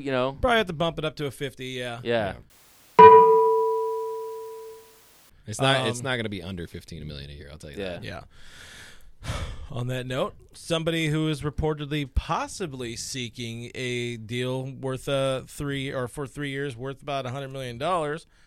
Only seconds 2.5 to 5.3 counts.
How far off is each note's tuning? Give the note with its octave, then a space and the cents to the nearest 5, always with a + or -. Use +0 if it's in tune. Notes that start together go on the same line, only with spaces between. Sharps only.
A4 +25 B5 -10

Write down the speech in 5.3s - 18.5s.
It's not. it's Um, not going to be under 15 million a year. I'll tell you Yeah. that. Yeah. On that note, somebody who is reportedly possibly seeking a deal worth uh three or for three years worth about a hundred million dollars,